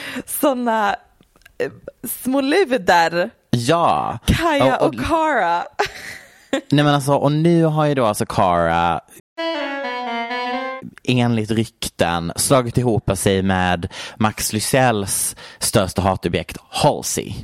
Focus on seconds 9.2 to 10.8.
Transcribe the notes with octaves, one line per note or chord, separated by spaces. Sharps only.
E4
D4
C#4
B3
A#3
B3
B3
C4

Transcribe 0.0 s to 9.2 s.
sådana eh, små luder. Ja! Kaja Och- och, och- Cara. Nej men alltså, och nu har ju då alltså Cara